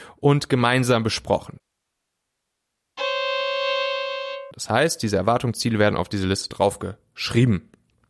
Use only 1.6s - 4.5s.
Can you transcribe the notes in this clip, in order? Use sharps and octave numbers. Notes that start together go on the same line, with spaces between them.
C5 C#5